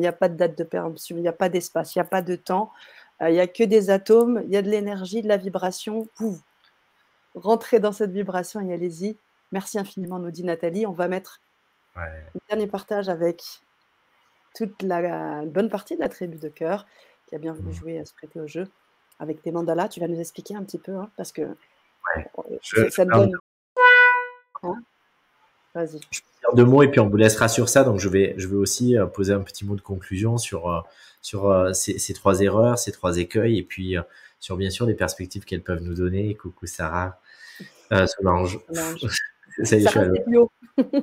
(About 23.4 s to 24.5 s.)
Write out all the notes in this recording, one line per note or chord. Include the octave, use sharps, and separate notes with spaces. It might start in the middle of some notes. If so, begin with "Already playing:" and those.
B4